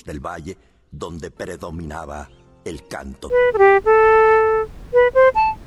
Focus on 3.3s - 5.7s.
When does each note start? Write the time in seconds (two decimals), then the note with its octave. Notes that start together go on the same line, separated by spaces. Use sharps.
3.31 B4
3.54 A4
3.58 G4
3.85 A4
4.94 B4
5.15 C5
5.35 A5